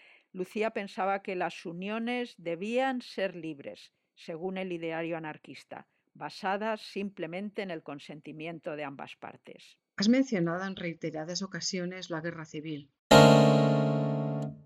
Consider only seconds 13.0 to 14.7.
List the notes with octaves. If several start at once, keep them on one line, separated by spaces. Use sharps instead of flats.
D3 G#3 A3 C#4 A#4 C5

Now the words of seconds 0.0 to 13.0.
Lucía pensaba que las uniones debían ser libres, según el ideario anarquista, basadas simplemente en el consentimiento de ambas partes. Has mencionado en reiteradas ocasiones la guerra civil.